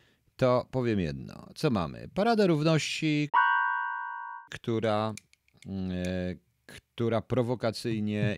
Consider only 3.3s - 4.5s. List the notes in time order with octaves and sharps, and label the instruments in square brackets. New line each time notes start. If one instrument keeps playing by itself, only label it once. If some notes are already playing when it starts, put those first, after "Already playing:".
[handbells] A#5 B5 C#6 F#6 G6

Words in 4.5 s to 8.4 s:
która, e, która prowokacyjnie